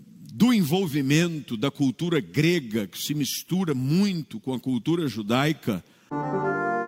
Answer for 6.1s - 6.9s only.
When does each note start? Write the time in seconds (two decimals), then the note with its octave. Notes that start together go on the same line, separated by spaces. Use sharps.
6.11 D3 D4
6.22 C4
6.32 G3 D4
6.43 F4
6.54 A#3